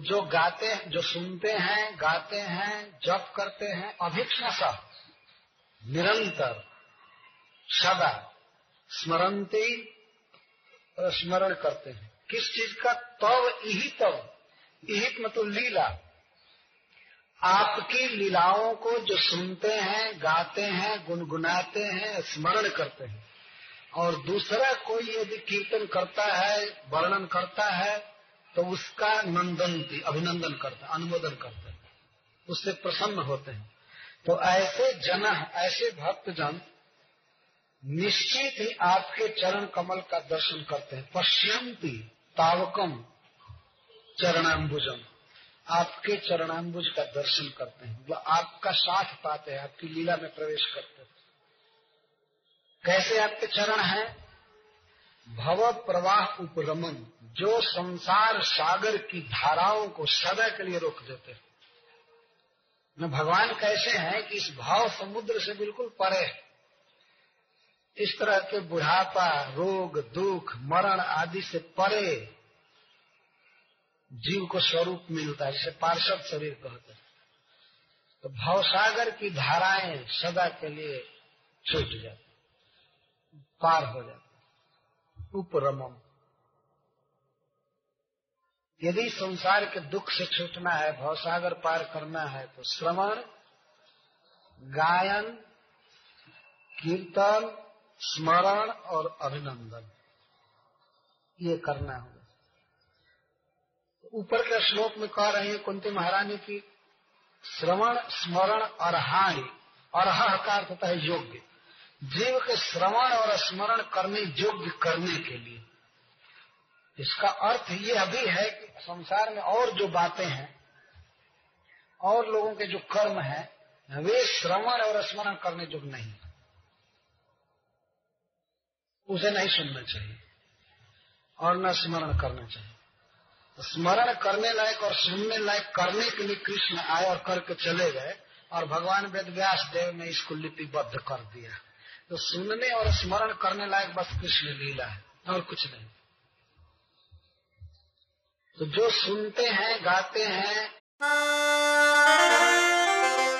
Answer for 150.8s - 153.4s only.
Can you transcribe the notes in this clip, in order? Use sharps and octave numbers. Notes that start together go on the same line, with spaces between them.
D4
D4
D#4
F4
A#3 D4 F4
G4
C4
C4